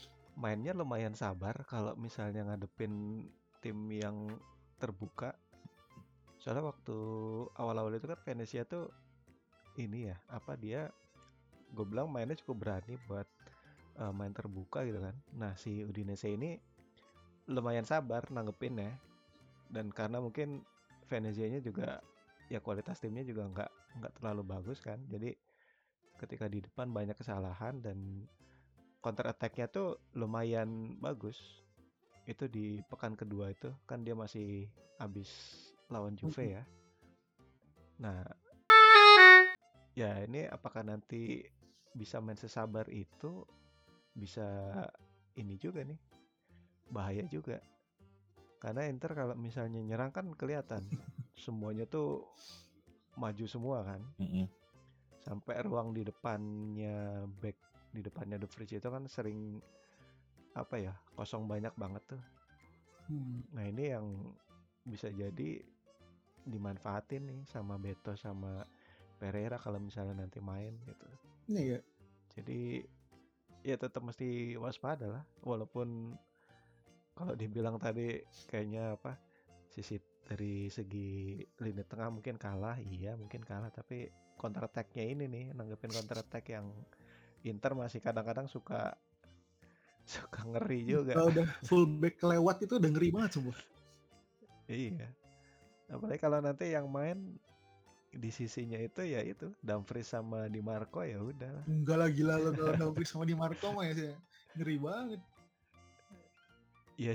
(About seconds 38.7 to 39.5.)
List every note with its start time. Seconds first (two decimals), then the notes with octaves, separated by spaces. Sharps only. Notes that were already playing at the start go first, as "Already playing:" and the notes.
Already playing: A4
38.95 G#4
39.17 F#4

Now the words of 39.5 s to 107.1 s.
ya ini apakah nanti bisa main sesabar itu bisa ini juga nih bahaya juga. Karena Inter kalau misalnya nyerang kan kelihatan semuanya tuh maju semua kan. Mm-mm. Sampai ruang di depannya back di depannya The Fridge itu kan sering apa ya kosong banyak banget tuh. Hmm. Nah ini yang bisa jadi dimanfaatin nih sama Beto sama Pereira kalau misalnya nanti main gitu. Ini ya. Jadi ya tetap mesti waspada lah walaupun kalau dibilang tadi kayaknya apa sisi dari segi lini tengah mungkin kalah iya mungkin kalah tapi counter attack-nya ini nih nanggepin counter attack yang Inter masih kadang-kadang suka suka ngeri juga Kalau udah full back kelewat itu udah ngeri banget semua. iya apalagi kalau nanti yang main di sisinya itu ya itu Dumfries sama Di Marco ya udah Enggak lah gila lo kalau Dumfries sama Di Marco mah ya. Ngeri banget. Ya